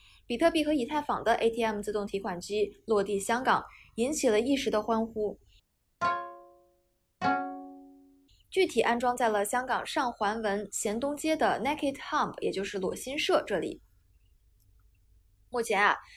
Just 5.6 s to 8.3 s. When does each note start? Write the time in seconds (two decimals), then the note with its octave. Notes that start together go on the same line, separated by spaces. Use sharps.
6.01 F4 C#5
7.22 C#4 F#4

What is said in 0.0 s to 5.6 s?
比特币和以太坊的 ATM 自动提款机落地香港。引起了一时的欢呼。